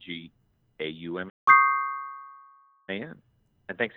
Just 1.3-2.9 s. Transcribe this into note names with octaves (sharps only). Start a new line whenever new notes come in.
C#6 D#6 G6 C7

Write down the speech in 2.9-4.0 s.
A N. And thanks